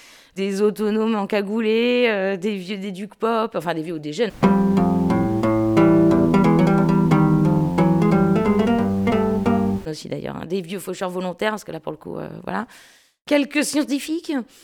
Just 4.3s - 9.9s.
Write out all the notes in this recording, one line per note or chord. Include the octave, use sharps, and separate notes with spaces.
F2 G3
F2
A2
A2
E3 G3
E2
G3
E3 G#3
F#3
G3
E2
G3
D#3 G3
F2
E3 F#3
G#3
F#2 G3
A3
G2 G#3
A3
A#3
G2
A#3
G2 A3
G2 A#3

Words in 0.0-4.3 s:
des autonomes encagoulés, euh, des vieux des ducs pop, enfin des vieux ou des jeunes